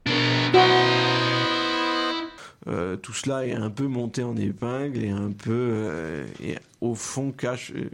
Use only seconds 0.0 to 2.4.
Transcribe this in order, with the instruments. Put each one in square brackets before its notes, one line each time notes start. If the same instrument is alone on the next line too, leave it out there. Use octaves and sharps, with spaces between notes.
[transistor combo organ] B2 [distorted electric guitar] D4 A#4
[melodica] B3 C5 D#5 [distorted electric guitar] E4 A#5 [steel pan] F#4